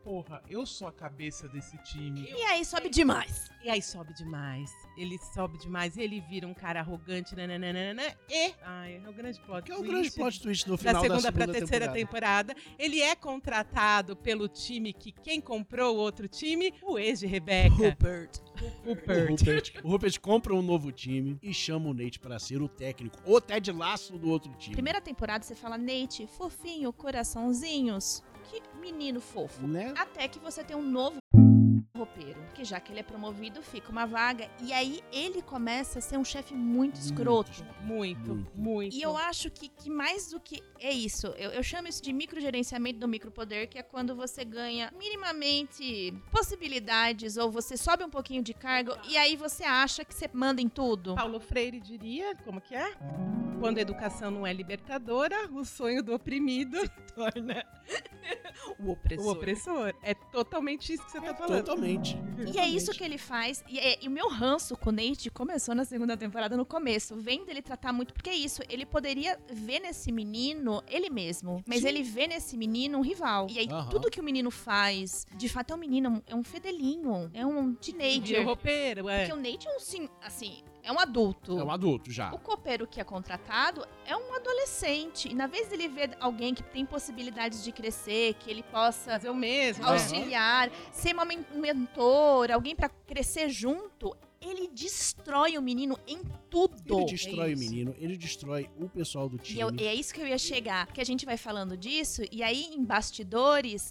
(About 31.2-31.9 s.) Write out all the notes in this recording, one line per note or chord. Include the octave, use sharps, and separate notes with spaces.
A2 A3 C4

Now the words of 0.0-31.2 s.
porra, eu sou a cabeça desse time. E aí sobe demais. E aí sobe demais. Ele sobe demais e ele vira um cara arrogante, nananana, e. Ai, é o grande plot. Que é o twist grande plot twist no da final segunda, da segunda pra terceira temporada. temporada. Ele é contratado pelo time que quem comprou o outro time, o ex de Rebeca. Rupert. O Rupert, o Rupert compra um novo time e chama o Nate pra ser o técnico, o Ted Laço do outro time. Primeira temporada você fala, Nate, fofinho, coraçãozinhos. Que menino fofo. Né? Até que você tem um novo